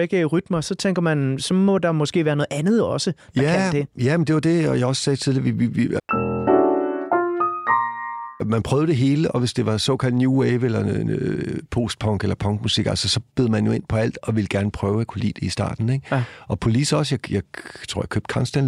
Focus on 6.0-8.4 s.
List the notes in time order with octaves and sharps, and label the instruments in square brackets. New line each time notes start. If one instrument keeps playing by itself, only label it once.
[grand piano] E1 E6 E7
C#4 D4 E4 F#4 G4 A4
F4 F5
D#6
A#5 C6 D6 A#6